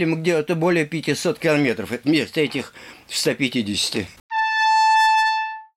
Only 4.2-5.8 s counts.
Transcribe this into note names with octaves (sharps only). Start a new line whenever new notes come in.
A5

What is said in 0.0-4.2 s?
мы где-то более 500 километров вместо этих 150.